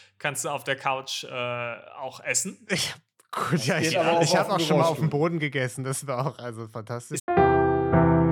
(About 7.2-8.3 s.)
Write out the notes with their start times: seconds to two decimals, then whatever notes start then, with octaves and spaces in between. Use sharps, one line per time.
7.28 F4
7.37 E2 C3 E3 G4
7.92 E2 C3 E3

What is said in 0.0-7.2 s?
kannst du auf der Couch äh, auch essen. Ich, gut, ja, ich, ich habe auch schon mal auf dem Boden gegessen. Das war auch also fantastisch.